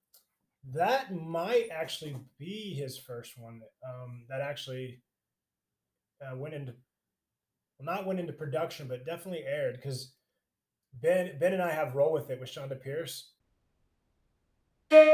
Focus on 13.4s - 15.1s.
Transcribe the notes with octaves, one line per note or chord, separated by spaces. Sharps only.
D#4 D#5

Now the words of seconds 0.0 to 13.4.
That might actually be his first one. Um, that actually uh, went into well, not went into production, but definitely aired because Ben Ben and I have roll with it with Chonda Pierce.